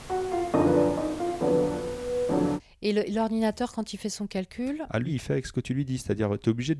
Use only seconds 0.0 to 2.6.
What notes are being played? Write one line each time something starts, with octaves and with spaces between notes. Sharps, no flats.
F#4 F#5
F4 F5
F#2 D3 F3 A#3 D4 D#4 D#5
B4
D4 D5
D#4 D#5
F4 F5
F2 D3 F#3 B3 D4 B4
F2 D3 F#3 D4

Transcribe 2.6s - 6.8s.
Et l'ordinateur, quand il fait son calcul? À lui, il fait avec ce que tu lui dis, c'est-à-dire tu es obligé de